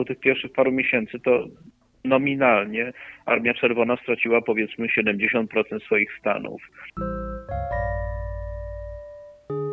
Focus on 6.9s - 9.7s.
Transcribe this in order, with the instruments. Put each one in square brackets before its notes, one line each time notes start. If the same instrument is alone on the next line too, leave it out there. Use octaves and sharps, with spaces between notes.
[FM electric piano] A1 E3 G3 [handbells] C5 E6
[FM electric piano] C#2 G2 [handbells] C#5 F5
[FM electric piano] A1 F#2 [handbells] D5 B5 A#6
[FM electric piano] D3 [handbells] G#4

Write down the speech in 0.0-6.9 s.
tych pierwszych paru miesięcy to nominalnie Armia Czerwona straciła powiedzmy 70% swoich stanów.